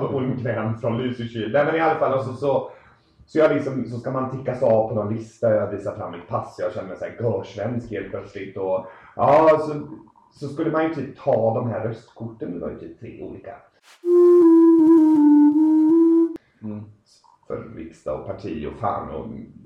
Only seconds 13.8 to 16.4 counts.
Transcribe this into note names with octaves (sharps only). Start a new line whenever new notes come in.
F4
E4
D#4
E4
D#4
D4
D#4
E4